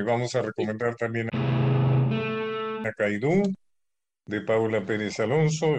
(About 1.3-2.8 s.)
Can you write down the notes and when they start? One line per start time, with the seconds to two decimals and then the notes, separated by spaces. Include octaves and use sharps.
1.34 C3 A3 B3 E4 G4 G#4
2.11 A3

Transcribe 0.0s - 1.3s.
vamos a recomendar también